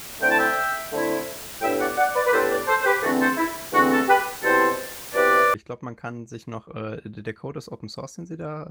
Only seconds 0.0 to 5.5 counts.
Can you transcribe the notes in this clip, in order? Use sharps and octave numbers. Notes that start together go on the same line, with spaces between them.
D3 A3 C4 E4 G5
A5
E5 G5
D3 A3 C4 E4
A2 G3 B3 D4 E5 G5
D5 F#5
D5 F#5
B4 D5
B4
A2 G3 B3 D4 A4 C5
B4 D5
A4 C5
C5
G4 B4
E2 D3 A3 C4 F#4 A4
A4 C5
E4
E2 D3 A3 C4 F#4
F#4 A4
G4 B4
B2 G3 C4 E4 A4 C5
B2 G3 C4 E4 B4 D5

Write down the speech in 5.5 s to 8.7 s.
Ich glaube, man kann sich noch, äh, der Code ist Open Source, den sie da